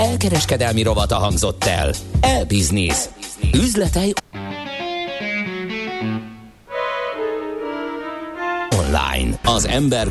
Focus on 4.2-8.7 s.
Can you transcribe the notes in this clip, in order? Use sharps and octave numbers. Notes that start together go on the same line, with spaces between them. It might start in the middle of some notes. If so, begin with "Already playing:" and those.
G2
D4
C#4
F4
C#4
G#3
F#3
A3
F#4
A2
B4 C#5 D#5 E5 C6
D#4 G#4 A4
D4 E4 A#4
D#4 E4
F4 A5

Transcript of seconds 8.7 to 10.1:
online. Az ember